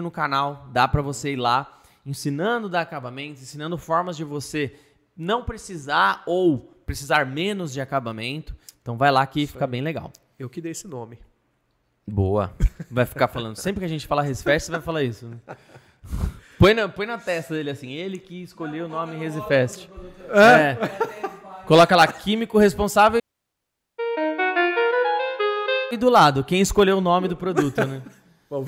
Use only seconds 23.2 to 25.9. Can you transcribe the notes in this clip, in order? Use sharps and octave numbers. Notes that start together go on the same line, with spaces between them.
A#4
D#4
F#4
F4
A#4
B4
G#5
C5
G#4
C5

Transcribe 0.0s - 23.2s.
no canal. Dá pra você ir lá ensinando dar acabamento, ensinando formas de você não precisar ou precisar menos de acabamento. Então vai lá que fica bem legal. Eu que dei esse nome. Boa. Vai ficar falando. Sempre que a gente falar Resfest, você vai falar isso. Né? Põe, na, põe na testa dele assim, ele que escolheu o nome Resifest. É. Coloca lá, químico responsável